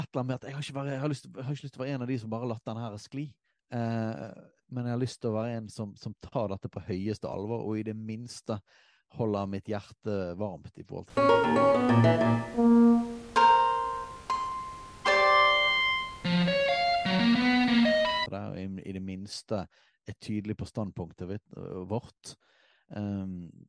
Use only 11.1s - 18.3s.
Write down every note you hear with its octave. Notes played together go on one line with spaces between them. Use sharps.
C#4
A#4
D#2
C#4
B3
A#2
E3
A#2
A#3
A#4 C5
C6
G4 C5 D5 C6
F3
C#5
F5
F#3
A#3
B3
A#3
D#5
B5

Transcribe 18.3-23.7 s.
til det, og i, i det minste er tydelig på standpunktet øh, vårt. Um,